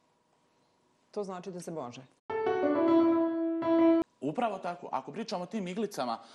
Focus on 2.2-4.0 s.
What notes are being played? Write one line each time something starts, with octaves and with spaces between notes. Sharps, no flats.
A4
F#4
D4
E4
E4
E4
E4
E4
E4